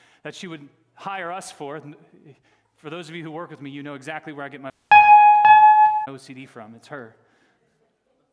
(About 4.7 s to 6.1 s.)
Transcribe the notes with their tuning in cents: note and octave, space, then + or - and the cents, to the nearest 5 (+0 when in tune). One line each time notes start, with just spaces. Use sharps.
G#5 +10
G#5 +45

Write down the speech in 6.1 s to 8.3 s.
OCD from. It's her.